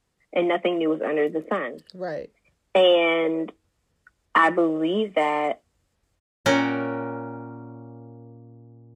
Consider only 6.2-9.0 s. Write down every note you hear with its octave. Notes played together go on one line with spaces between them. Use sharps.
A#2 A#3 C#4 A#4 F#5 G5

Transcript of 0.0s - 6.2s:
and nothing new is under the sun. Right. And I believe that,